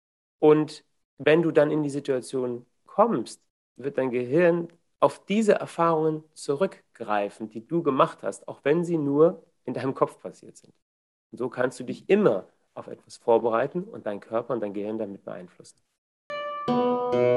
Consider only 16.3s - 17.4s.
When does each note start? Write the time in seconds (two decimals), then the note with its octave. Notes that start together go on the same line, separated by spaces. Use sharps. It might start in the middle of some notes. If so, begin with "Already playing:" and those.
Already playing: D5
16.68 B3
17.12 B2